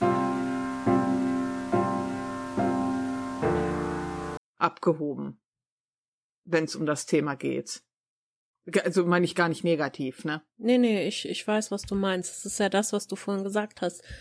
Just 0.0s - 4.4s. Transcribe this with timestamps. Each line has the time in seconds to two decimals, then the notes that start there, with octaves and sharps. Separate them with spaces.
0.01 C3 G3 C4 F4
0.86 C3 G3 C4 F4
1.72 C3 G3 C4 F4
2.57 C3 G3 C4 F4
3.42 D#2 D3 F3